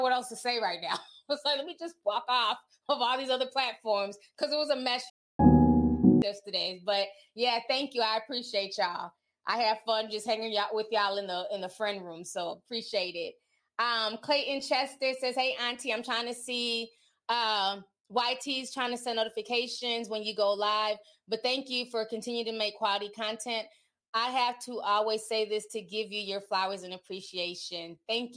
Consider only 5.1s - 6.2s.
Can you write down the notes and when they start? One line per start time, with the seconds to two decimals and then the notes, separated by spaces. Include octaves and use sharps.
5.39 D#2 D#3 F#3 B3 G#5
6.03 D#3 F#3 B3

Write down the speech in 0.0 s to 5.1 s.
what else to say right now. I was like, let me just walk off of all these other platforms because it was a mess